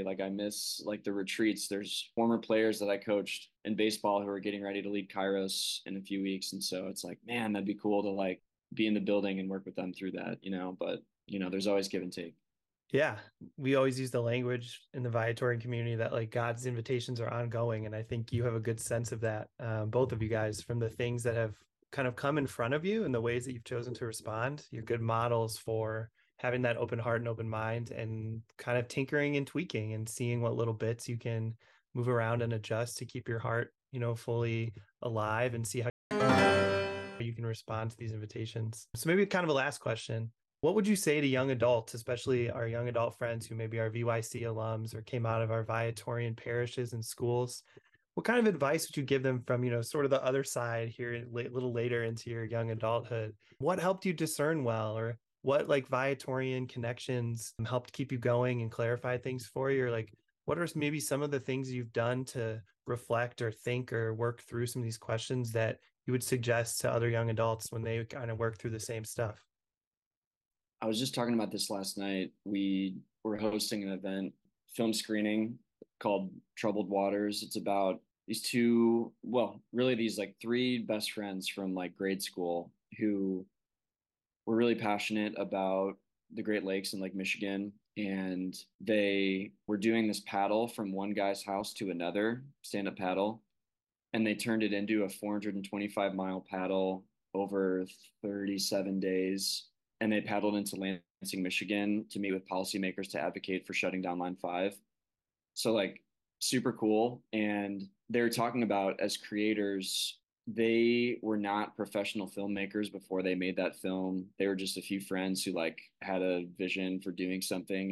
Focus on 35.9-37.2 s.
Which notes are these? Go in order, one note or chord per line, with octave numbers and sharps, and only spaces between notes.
G#3
C3
G2
G3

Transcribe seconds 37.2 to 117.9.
you can respond to these invitations. So maybe kind of a last question. What would you say to young adults, especially our young adult friends who maybe are VYC alums or came out of our Viatorian parishes and schools? What kind of advice would you give them from, you know, sort of the other side here a little later into your young adulthood? What helped you discern well or what like Viatorian connections helped keep you going and clarify things for you? Or like what are maybe some of the things you've done to reflect or think or work through some of these questions that you would suggest to other young adults when they kind of work through the same stuff? I was just talking about this last night. We were hosting an event, film screening called Troubled Waters. It's about these two, well, really these like three best friends from like grade school who were really passionate about the Great Lakes and like Michigan and they were doing this paddle from one guy's house to another stand up paddle and they turned it into a 425 mile paddle over 37 days. And they paddled into Lansing, Michigan to meet with policymakers to advocate for shutting down line 5 so like super cool. And they're talking about as creators they were not professional filmmakers before they made that film. They were just a few friends who like had a vision for doing something.